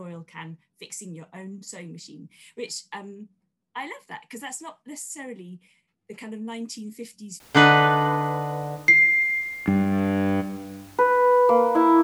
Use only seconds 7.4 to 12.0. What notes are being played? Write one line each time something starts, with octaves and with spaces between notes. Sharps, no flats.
D3 D4 D#4 B4
C7
G2
B4
A#3
E4